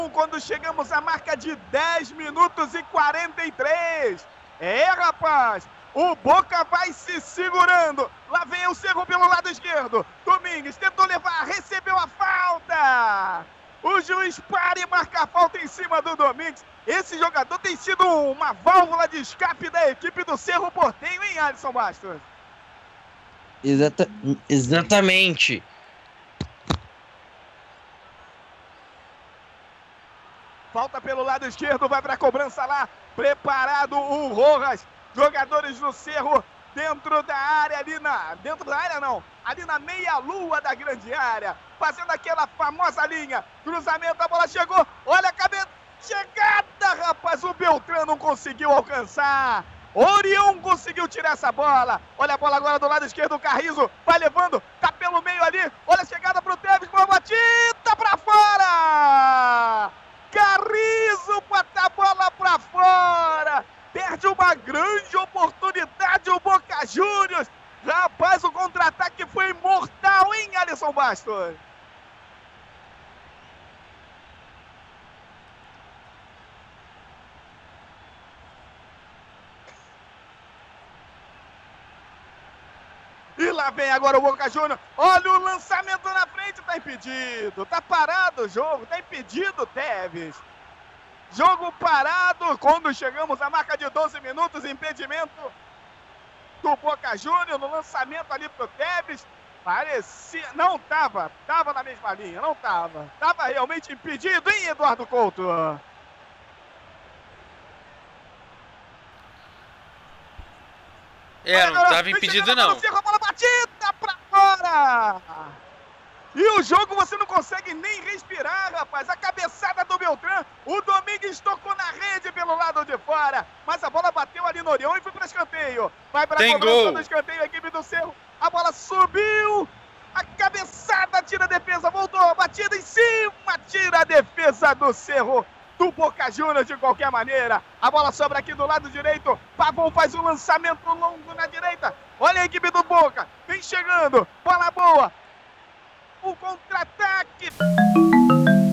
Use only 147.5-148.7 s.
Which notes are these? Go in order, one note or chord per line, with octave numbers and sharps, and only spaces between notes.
F3
G#3
E4
B3
D#3
G3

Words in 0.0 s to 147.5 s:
um, quando chegamos à marca de 10 minutos e 43. É, rapaz, o Boca vai se segurando. Lá vem o Cerro pelo lado esquerdo. Domingues tentou levar, recebeu a falta. O juiz para e marca a falta em cima do Domingues. Esse jogador tem sido uma válvula de escape da equipe do Cerro Portenho, hein, Alisson Bastos? Exata exatamente. Falta pelo lado esquerdo, vai para a cobrança lá. Preparado o Rojas. Jogadores do Cerro dentro da área ali na. Dentro da área não. Ali na meia-lua da grande área. Fazendo aquela famosa linha. Cruzamento, a bola chegou. Olha a cabeça. Chegada, rapaz. O Beltrán não conseguiu alcançar. Orion conseguiu tirar essa bola. Olha a bola agora do lado esquerdo. O Carrizo vai levando. Tá pelo meio ali. Olha a chegada pro Tevez. Boa batida pra fora. Carrizo bota a bola pra fora. Perde uma grande oportunidade o Boca Juniors. Rapaz, o contra-ataque foi mortal, hein, Alisson Bastos? E lá vem agora o Boca Juniors. Olha o lançamento na frente, tá impedido. Tá parado o jogo, tá impedido, Teves. Jogo parado quando chegamos à marca de 12 minutos. Impedimento do Boca Júnior no lançamento ali pro Tebes. Parecia. Não tava. Tava na mesma linha. Não tava. Tava realmente impedido, hein, Eduardo Couto? É, não tava impedido não. A bola batida pra fora! E o jogo você não consegue nem respirar, rapaz. A cabeçada do Beltrán. O Domingues tocou na rede pelo lado de fora. Mas a bola bateu ali no Orião e foi para escanteio. Vai para a cobrança do escanteio, a equipe do Cerro. A bola subiu. A cabeçada tira a defesa. Voltou. Batida em cima. Tira a defesa do Cerro do Boca Juniors de qualquer maneira. A bola sobra aqui do lado direito. Pavão faz um lançamento longo na direita. Olha a equipe do Boca. Vem chegando. Bola boa. O contra-ataque,